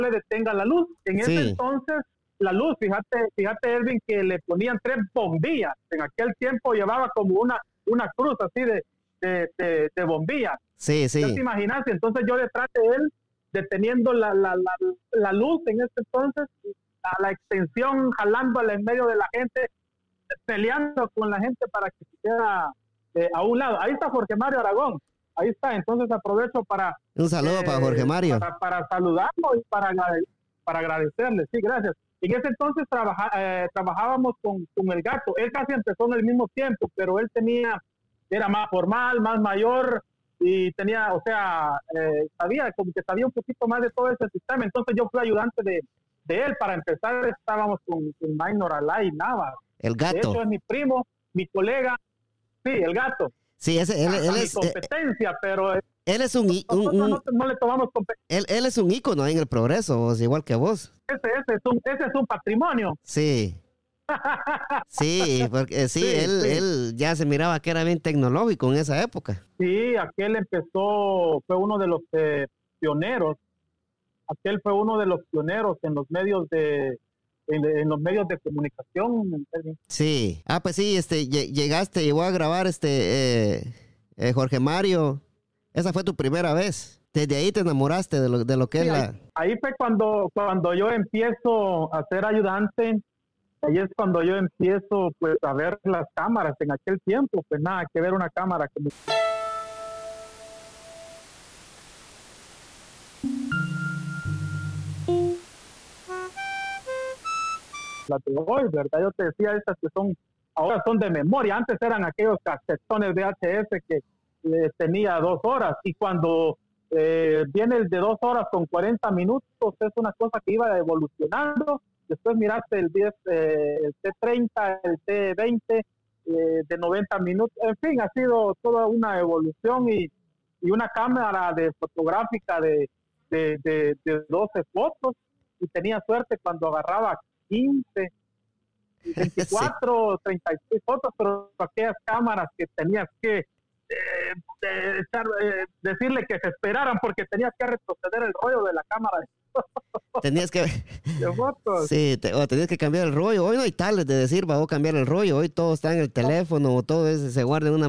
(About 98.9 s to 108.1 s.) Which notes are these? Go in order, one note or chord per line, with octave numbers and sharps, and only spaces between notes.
A4 E5
B3 C#4
D3 D#3 F3 F6
G2 D3 D#3
F4
F#4
G5
C5
E6
D6